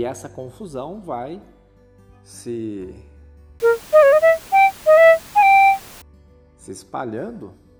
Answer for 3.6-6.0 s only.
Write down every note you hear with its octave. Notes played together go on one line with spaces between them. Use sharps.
A#4
D#5
C#5
D#5
E5
G5
D#5
E5
G#5
G5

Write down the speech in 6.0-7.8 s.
se espalhando